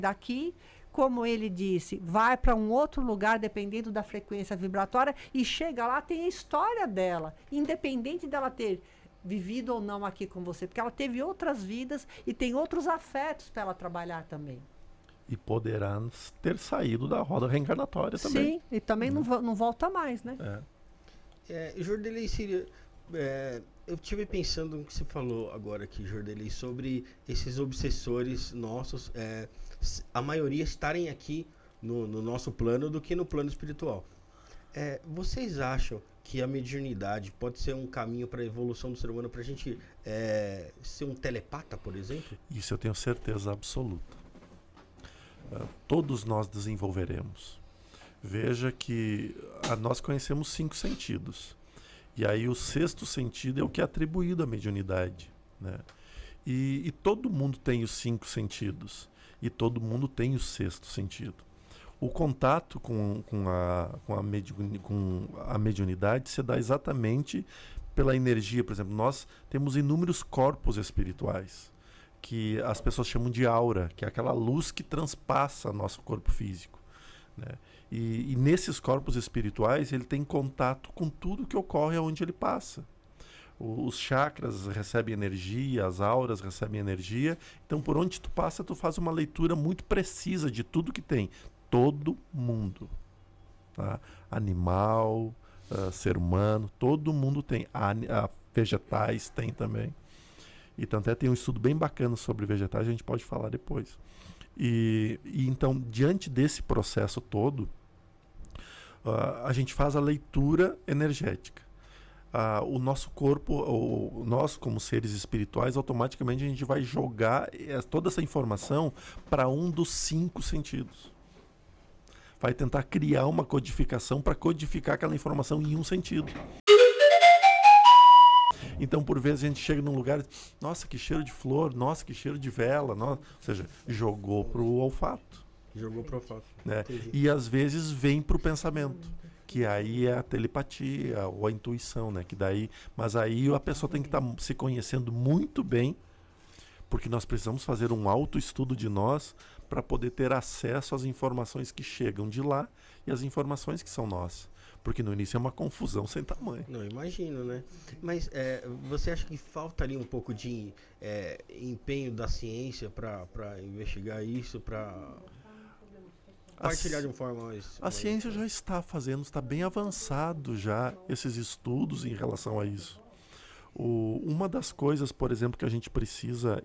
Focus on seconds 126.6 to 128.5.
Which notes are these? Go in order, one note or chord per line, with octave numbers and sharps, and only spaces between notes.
G#4
B4
D5
F5
F5
G5
G#5
B5